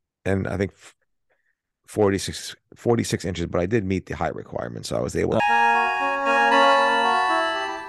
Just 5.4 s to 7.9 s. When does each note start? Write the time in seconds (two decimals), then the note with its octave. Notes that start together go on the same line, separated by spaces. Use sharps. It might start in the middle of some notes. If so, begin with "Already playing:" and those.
Already playing: G#5 A#5
5.49 A#3
5.74 F#4
6.00 C#4
6.25 A#3 G#5 A#5
6.51 C#4 A5 B5
6.77 A#3
7.03 F#4
7.29 E4
7.54 G4